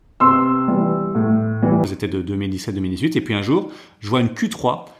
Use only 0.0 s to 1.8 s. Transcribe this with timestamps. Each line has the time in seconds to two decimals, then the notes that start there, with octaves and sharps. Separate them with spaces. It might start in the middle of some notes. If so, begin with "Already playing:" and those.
0.20 C3 C6 E6
0.68 E3 G3
1.15 A2
1.62 E3 G3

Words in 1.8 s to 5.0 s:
Elles étaient de 2017-2018. Et puis un jour, je vois une Q3